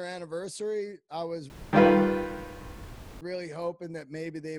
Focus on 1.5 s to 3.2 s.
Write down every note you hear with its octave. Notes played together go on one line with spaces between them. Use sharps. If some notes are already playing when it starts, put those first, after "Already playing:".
D#3 G3 F4 B4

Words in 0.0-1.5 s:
anniversary i was